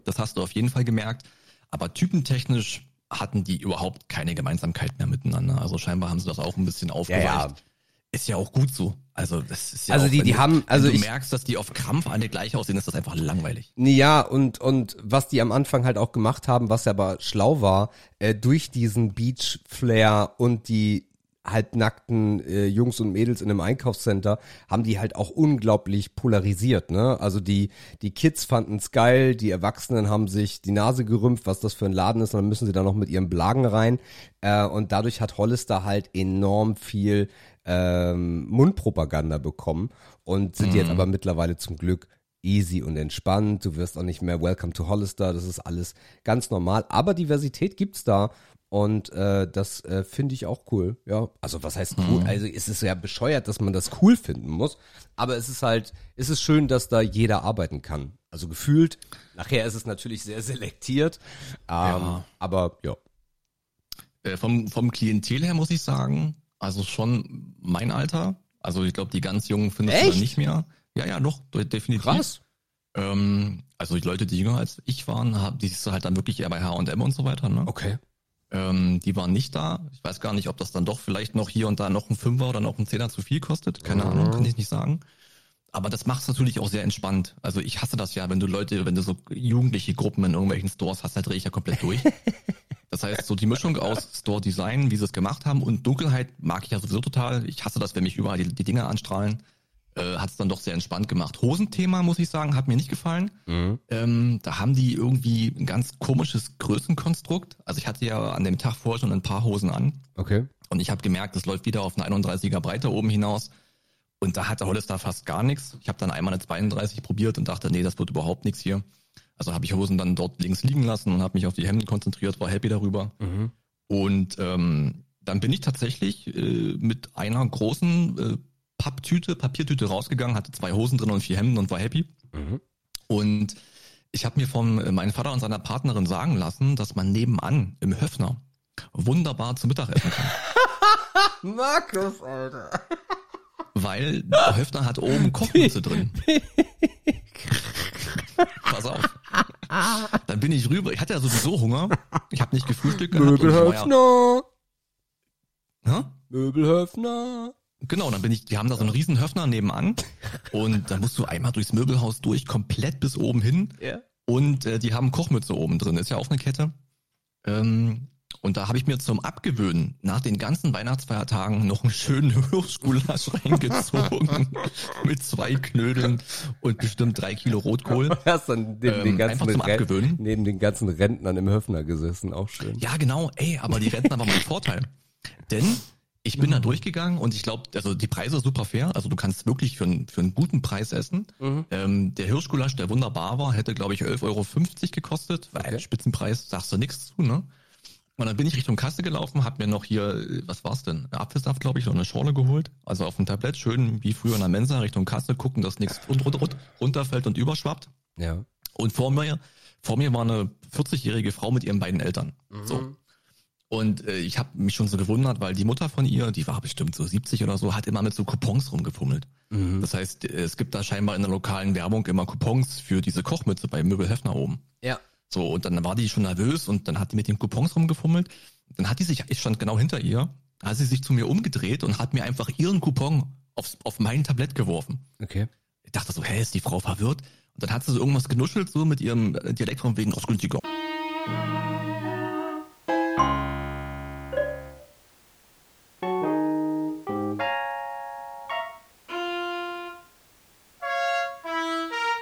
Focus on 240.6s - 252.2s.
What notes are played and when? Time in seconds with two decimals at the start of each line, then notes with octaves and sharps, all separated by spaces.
240.64 D#4 E4
241.27 A#2 E3 G3 G#3 A#5
242.02 F#4 A5 A#5
242.88 E4 C5 G#5
243.17 C#2 G5 C6 D#6
244.33 C5 D5
246.02 F#3 F#4 A5 C#6
246.22 D#3 D#4 G#4
247.07 G#2 G4
247.39 C#5 F5 G#5 A#5
248.50 E5 F5 A#5 C#6
249.09 F4
250.83 C#5 F5
251.46 E4
251.92 A#4